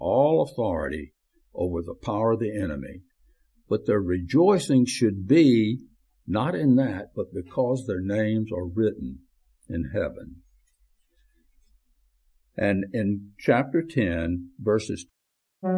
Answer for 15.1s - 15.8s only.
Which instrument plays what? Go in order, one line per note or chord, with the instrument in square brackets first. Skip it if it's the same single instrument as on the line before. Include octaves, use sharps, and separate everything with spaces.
[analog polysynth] F#3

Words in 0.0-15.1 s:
all authority over the power of the enemy. But their rejoicing should be not in that, but because their names are written in heaven. And in chapter 10, verses